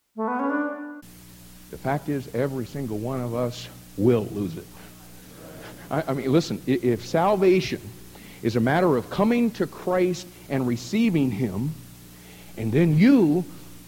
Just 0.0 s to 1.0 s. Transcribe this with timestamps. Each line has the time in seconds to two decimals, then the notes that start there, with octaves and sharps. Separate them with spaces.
0.16 A3
0.28 B3
0.39 C#4
0.50 D4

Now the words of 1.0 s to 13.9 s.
the fact is every single one of us will lose it. I, I mean, listen, if salvation is a matter of coming to Christ and receiving him, and then you